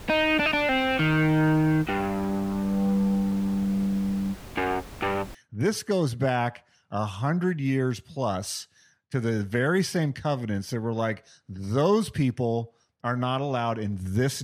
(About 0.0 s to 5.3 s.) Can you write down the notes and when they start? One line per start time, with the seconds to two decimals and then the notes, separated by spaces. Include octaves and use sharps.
0.09 D#4
0.39 D4
0.46 D#4
0.53 D4
0.69 C4
0.99 D#3
1.88 G2
4.57 F#2
5.02 G2